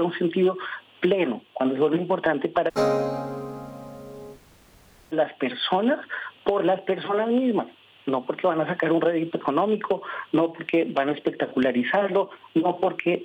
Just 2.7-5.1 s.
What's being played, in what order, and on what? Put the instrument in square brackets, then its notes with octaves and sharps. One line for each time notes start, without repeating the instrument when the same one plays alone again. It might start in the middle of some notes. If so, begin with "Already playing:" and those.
[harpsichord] C#3 G#3 A#3 C4 D#4